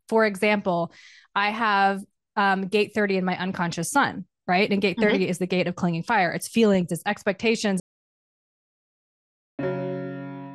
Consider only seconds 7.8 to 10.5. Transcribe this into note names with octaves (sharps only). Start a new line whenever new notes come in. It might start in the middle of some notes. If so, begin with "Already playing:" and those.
C#3 F#3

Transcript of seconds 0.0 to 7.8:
For example, I have um, gate 30 in my unconscious sun, right? And gate 30 mm-hmm. is the gate of clinging fire. It's feelings, it's expectations.